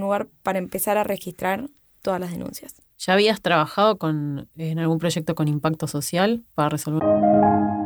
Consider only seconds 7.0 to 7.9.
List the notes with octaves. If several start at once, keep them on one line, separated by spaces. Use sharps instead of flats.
G#2 D#5
G#2
F5
G#2 F5
G#5
G#2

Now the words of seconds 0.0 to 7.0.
lugar para empezar a registrar todas las denuncias. ¿Ya habías trabajado con, en algún proyecto con impacto social para resolver